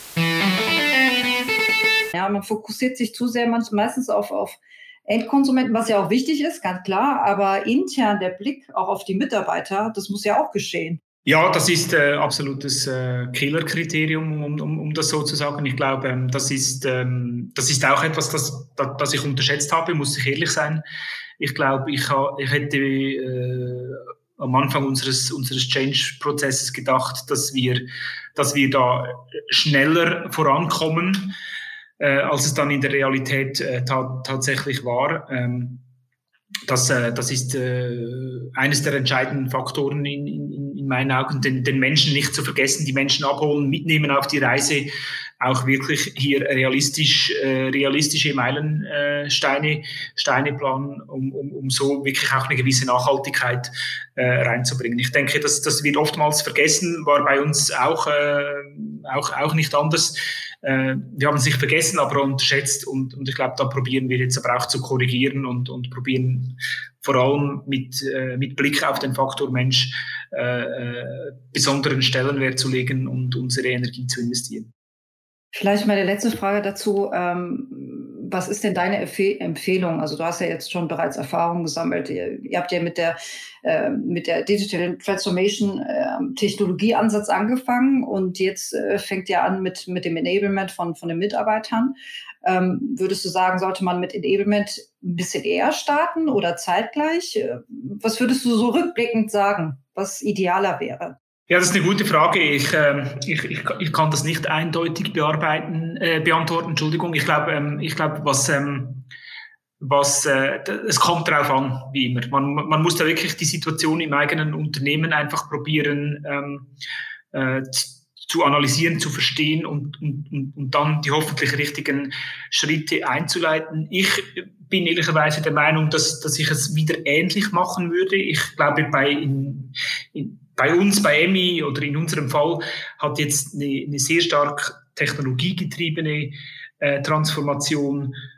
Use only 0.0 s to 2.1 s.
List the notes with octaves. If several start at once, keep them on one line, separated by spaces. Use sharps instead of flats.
E3
G3
F#3
A3
E4
D4
C4
B3
B3
A4
A4
A4
A4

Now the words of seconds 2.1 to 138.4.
Ja, man fokussiert sich zu sehr meistens auf, auf Endkonsumenten, was ja auch wichtig ist, ganz klar, aber intern der Blick auch auf die Mitarbeiter, das muss ja auch geschehen. Ja, das ist äh, absolutes äh, Killerkriterium, um, um, um das so zu sagen. Ich glaube, ähm, das, ist, ähm, das ist auch etwas, das, das, das ich unterschätzt habe, muss ich ehrlich sein. Ich glaube, ich, ich hätte äh, am Anfang unseres, unseres Change-Prozesses gedacht, dass wir, dass wir da schneller vorankommen äh, als es dann in der Realität äh, ta tatsächlich war. Ähm, das, äh, das ist äh, eines der entscheidenden Faktoren in, in meinen Augen, den, den Menschen nicht zu vergessen, die Menschen abholen, mitnehmen auf die Reise, auch wirklich hier realistisch, äh, realistische Meilensteine Steine planen, um, um, um so wirklich auch eine gewisse Nachhaltigkeit äh, reinzubringen. Ich denke, das, das wird oftmals vergessen, war bei uns auch, äh, auch, auch nicht anders äh, wir haben sich vergessen, aber unterschätzt und, und ich glaube, da probieren wir jetzt aber auch zu korrigieren und, und probieren vor allem mit, äh, mit Blick auf den Faktor Mensch äh, äh, besonderen Stellenwert zu legen und unsere Energie zu investieren. Vielleicht meine letzte Frage dazu. Ähm, was ist denn deine Empfehlung? Also du hast ja jetzt schon bereits Erfahrungen gesammelt. Ihr, ihr habt ja mit der, äh, mit der Digital Transformation äh, Technologieansatz angefangen und jetzt äh, fängt ja an mit, mit dem Enablement von, von den Mitarbeitern. Ähm, würdest du sagen, sollte man mit Enablement ein bisschen eher starten oder zeitgleich? Äh, was würdest du so rückblickend sagen, was idealer wäre? Ja, das ist eine gute Frage. Ich, äh, ich, ich, ich kann das nicht eindeutig bearbeiten, äh, beantworten. Entschuldigung. Ich glaube, ähm, ich glaube, was ähm, was äh, es kommt darauf an, wie immer. Man, man muss da wirklich die Situation im eigenen Unternehmen einfach probieren ähm, äh, zu analysieren, zu verstehen und, und, und dann die hoffentlich richtigen Schritte einzuleiten. Ich bin ehrlicherweise der Meinung, dass, dass ich es wieder ähnlich machen würde. Ich glaube, bei in, in bei uns, bei EMI oder in unserem Fall, hat jetzt eine, eine sehr stark technologiegetriebene äh, Transformation,